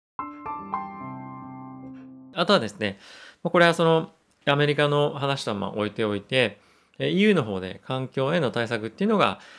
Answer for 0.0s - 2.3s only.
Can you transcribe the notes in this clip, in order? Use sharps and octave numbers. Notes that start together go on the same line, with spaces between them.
D4 C6 E6
A5 D6
G3
G5 C6
C3
C3
C4